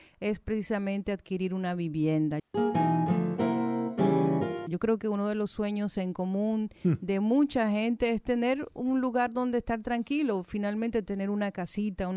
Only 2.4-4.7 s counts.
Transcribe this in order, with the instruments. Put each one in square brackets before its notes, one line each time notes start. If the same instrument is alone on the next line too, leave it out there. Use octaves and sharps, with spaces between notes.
[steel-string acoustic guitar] A#3 G#4
B2 E3 D#4 G#5
D3 F3 A3
C3 A#3 E4 A#4 C5 F#5
D#2 C#3 E3 G3 C#4 G#5
F4 A#4